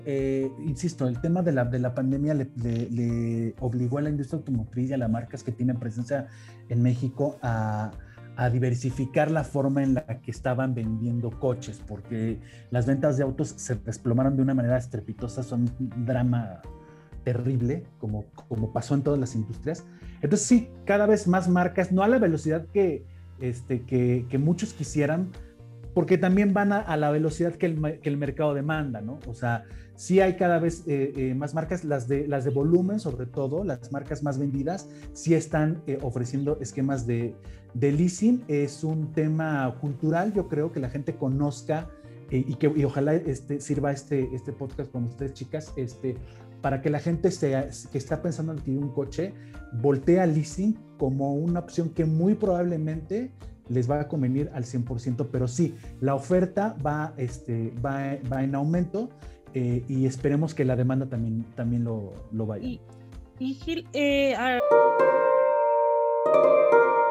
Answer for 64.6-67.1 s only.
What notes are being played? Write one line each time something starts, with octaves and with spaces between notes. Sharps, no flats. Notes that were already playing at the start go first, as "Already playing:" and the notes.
Already playing: C5 D5
A#4
C5
D#5
D5
C5
A#4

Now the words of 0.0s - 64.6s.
Eh, insisto, el tema de la, de la pandemia le, obligó a la industria automotriz y a las marcas que tienen presencia en México a, diversificar la forma en la que estaban vendiendo coches, porque las ventas de autos se desplomaron de una manera estrepitosa, son un drama terrible, como, como pasó en todas las industrias. Entonces sí, cada vez más marcas, no a la velocidad que, este, que, que muchos quisieran, porque también van a, la velocidad que el, mercado demanda, ¿no? O sea, sí hay cada vez eh, eh, más marcas, las de, volumen sobre todo, las marcas más vendidas, sí están eh, ofreciendo esquemas de, leasing. Es un tema cultural, yo creo que la gente conozca y que y ojalá este, sirva este, este podcast con ustedes, chicas, este, para que la gente que está pensando en adquirir un coche, voltee al leasing como una opción que muy probablemente les va a convenir al 100%, pero sí, la oferta va, este, va, va en aumento eh, y esperemos que la demanda también, también lo, lo vaya. Y Gil, eh,